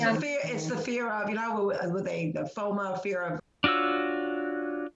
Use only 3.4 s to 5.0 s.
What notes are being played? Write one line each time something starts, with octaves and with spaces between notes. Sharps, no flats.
D4 F4 F#4 C#5 E6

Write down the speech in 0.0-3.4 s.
It's the, fear, it's the fear of, you know, with a the FOMO, fear of